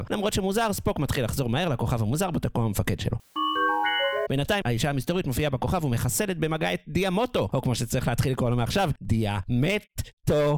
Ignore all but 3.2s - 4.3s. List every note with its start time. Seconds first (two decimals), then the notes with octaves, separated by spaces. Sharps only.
3.36 D#4 C#6 D6 F#7
3.55 G4 B4 C#6 G6
3.68 G#5 A#5
3.84 F#6 G#6 A#6 C7 C#7 F#7
3.99 C#5 C6
4.12 G#4 D5 E5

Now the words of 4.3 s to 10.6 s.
בינתיים, האישה המסתורית מופיעה בכוכב ומחסלת במגע את ד'אמאטו, או כמו שצריך להתחיל לקרוא לו מעכשיו, ד'אמאטו.